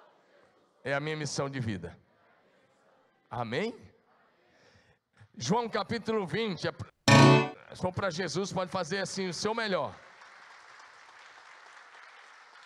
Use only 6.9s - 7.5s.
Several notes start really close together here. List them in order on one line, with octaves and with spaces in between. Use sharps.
C#3 A3 D#4 F#4 D4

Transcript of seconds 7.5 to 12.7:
se for para Jesus, pode fazer assim o seu melhor.